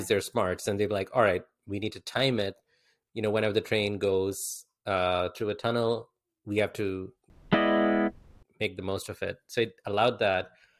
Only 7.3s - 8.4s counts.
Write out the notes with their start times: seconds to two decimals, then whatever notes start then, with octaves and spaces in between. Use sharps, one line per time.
7.53 G#3 B3 E4 D5 D#5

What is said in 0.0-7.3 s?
use their smarts and they'd be like, all right, we need to time it. You know, whenever the train goes uh, through a tunnel, we have to